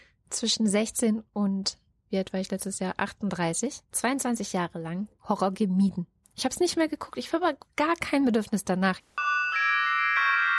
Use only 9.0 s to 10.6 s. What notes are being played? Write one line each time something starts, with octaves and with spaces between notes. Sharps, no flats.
D6 F#6 E7
E6 G#6 A#6 D7
E6 C7
C#6 F6 G6 B6 D7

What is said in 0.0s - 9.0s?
zwischen 16 und, wie alt war ich letztes Jahr? 38, 22 Jahre lang Horror gemieden. Ich habe es nicht mehr geguckt. Ich habe gar kein Bedürfnis danach.